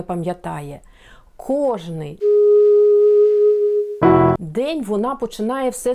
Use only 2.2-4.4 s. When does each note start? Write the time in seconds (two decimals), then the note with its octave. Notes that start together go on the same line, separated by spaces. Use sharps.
2.21 G#4
4.02 F1 E4 F#4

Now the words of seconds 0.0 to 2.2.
пам'ятає. Кожний